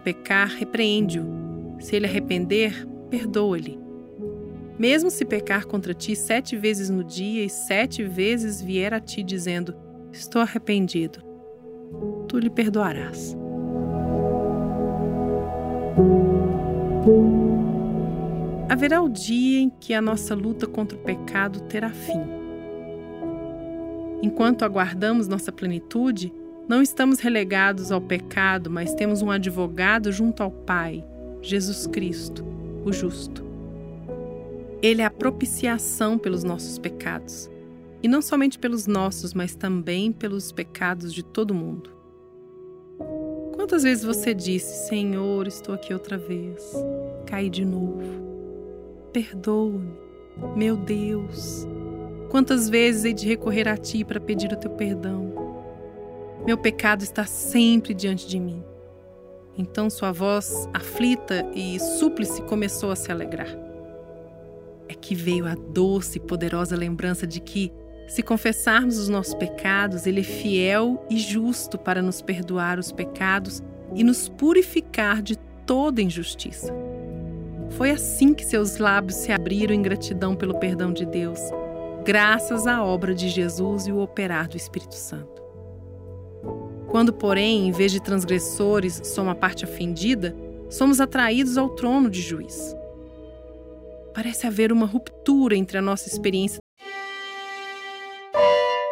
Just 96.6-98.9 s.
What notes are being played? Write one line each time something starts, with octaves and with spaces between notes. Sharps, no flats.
G4 G5
B4 D5 F5 B5